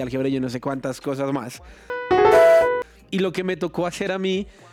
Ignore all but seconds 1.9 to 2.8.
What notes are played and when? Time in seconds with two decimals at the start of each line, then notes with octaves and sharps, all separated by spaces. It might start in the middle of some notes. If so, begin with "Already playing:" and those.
Already playing: B4
2.11 F#4
2.18 G#4
2.25 A4
2.32 B4 E5
2.61 B4